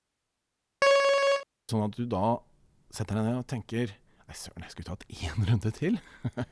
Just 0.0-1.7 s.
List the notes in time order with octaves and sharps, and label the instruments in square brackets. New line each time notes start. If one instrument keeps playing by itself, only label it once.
[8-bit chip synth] C#5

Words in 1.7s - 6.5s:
sånn at du da setter deg ned og tenker Nei, søren, jeg skulle tatt én runde til?